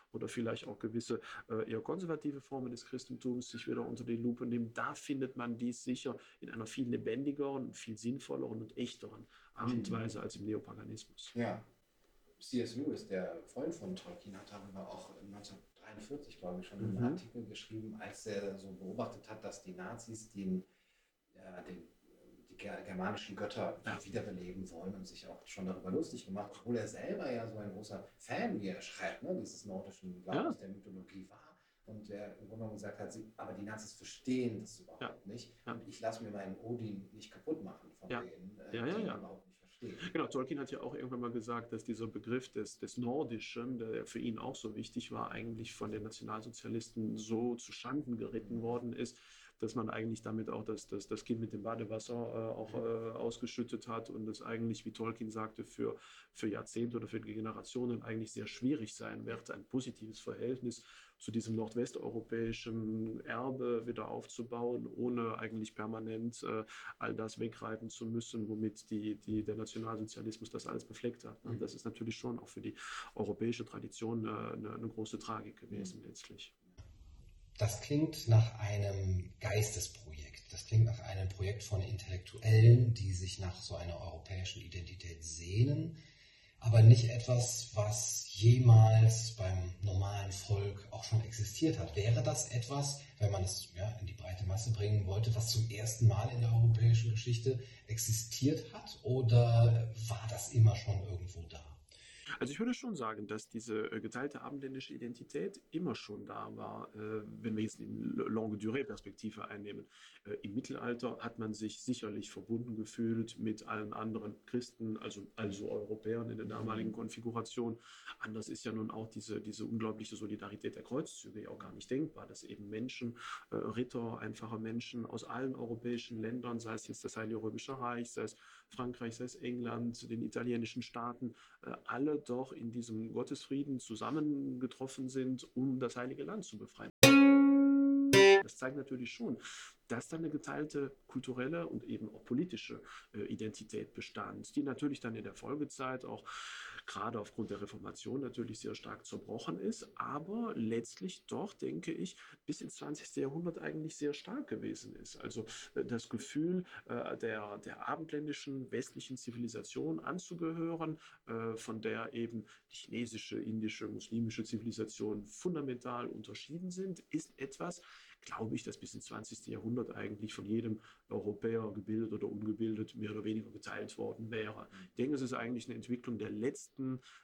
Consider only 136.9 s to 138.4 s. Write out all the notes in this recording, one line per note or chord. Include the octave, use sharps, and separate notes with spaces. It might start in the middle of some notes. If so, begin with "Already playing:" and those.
C#4
G3